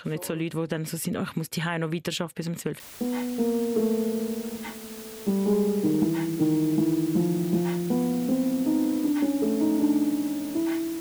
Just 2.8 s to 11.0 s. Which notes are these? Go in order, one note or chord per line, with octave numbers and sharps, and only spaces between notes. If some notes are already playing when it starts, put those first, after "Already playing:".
B3
A#3
A3
G3
G#3
D#3
E3
D#3
E3
F3
F3
B3
C4
D#4
D4
C#4
A3
D#4
D4
E4